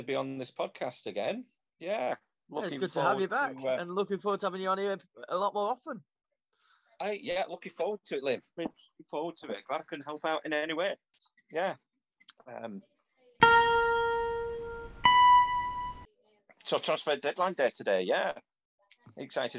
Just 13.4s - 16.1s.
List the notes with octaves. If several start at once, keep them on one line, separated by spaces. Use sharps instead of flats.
A#4
B5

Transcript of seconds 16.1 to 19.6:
so transfer deadline day today. Yeah. Excited